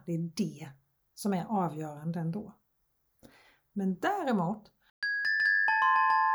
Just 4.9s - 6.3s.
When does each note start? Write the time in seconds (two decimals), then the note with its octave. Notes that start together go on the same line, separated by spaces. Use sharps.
5.03 G#6
5.25 A6
5.40 A6
5.46 G#6
5.68 A5
5.82 C6
5.96 A5
6.10 A5